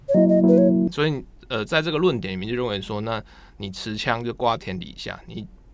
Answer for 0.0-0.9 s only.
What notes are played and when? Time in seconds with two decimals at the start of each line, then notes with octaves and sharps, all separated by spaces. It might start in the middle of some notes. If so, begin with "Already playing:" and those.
0.09 C#5
0.14 F#3 A#3 E4 D#5
0.29 D#5
0.43 F#3 A#3 E4 B4
0.58 C#5